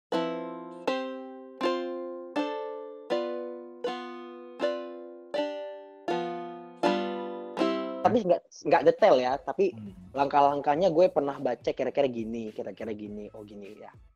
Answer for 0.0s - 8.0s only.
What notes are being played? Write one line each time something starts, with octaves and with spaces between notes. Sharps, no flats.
F3 C4 E4 B4
C4 G4 C5
C4 F4 C5
D4 A4 C5
B3 F4 B4 D5
B3 F4 B4
C4 F4 B4 D5
D4 G4 D5
F3 B3 F4
G3 B3 D4 F4
G3 C4 E4 G4